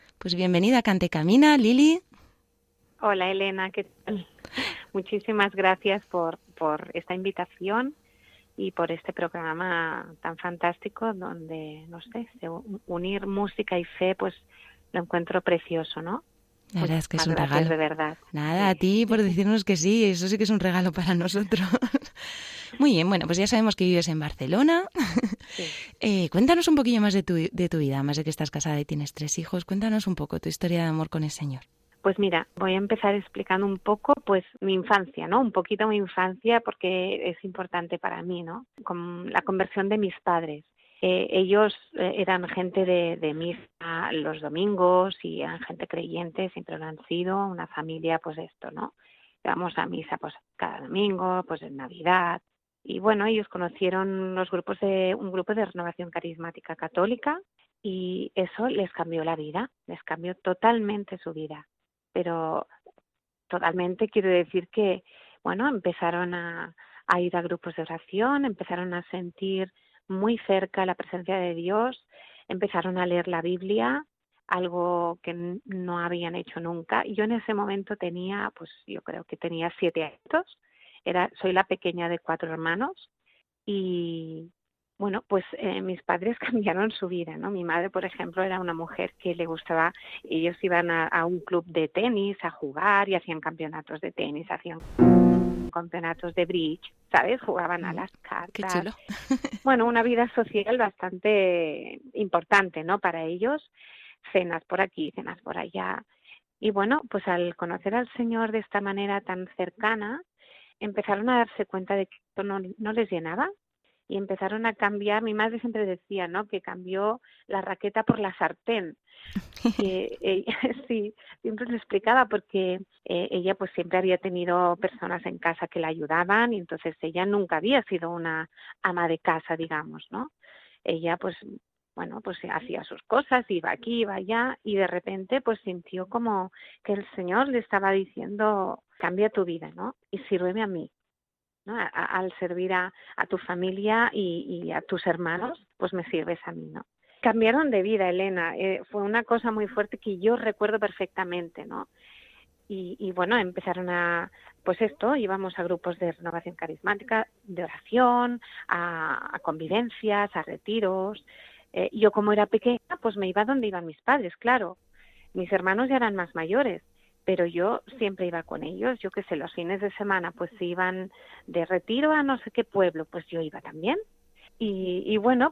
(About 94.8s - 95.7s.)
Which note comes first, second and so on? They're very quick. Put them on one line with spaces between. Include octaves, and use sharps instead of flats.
B2 F3 F#3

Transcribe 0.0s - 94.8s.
Pues bienvenida a Cante Camina, Lili. Hola Elena, ¿qué? Muchísimas gracias por, por esta invitación y por este programa tan fantástico donde, no sé, unir música y fe, pues lo encuentro precioso, ¿no? La verdad es que es un regalo. de verdad. Nada, a ti por decirnos que sí, eso sí que es un regalo para nosotros. Muy bien, bueno, pues ya sabemos que vives en Barcelona. Sí. Eh, cuéntanos un poquillo más de tu, de tu vida, más de que estás casada y tienes tres hijos. Cuéntanos un poco tu historia de amor con el Señor. Pues mira, voy a empezar explicando un poco, pues mi infancia, ¿no? Un poquito mi infancia porque es importante para mí, ¿no? Con la conversión de mis padres. Eh, ellos eh, eran gente de, misa los domingos y eran gente creyente, siempre lo han sido, una familia, pues esto, ¿no? Vamos a misa pues cada domingo, pues en Navidad. Y bueno, ellos conocieron los grupos de un grupo de renovación carismática católica y eso les cambió la vida, les cambió totalmente su vida pero totalmente quiero decir que, bueno, empezaron a ir a grupos de oración, empezaron a sentir muy cerca la presencia de Dios, empezaron a leer la Biblia, algo que no habían hecho nunca. Yo en ese momento tenía, pues yo creo que tenía siete años, era, soy la pequeña de cuatro hermanos y bueno, pues eh, mis padres cambiaron su vida, ¿no? Mi madre, por ejemplo, era una mujer que le gustaba ellos iban a, a un club de tenis a jugar y hacían campeonatos de tenis, hacían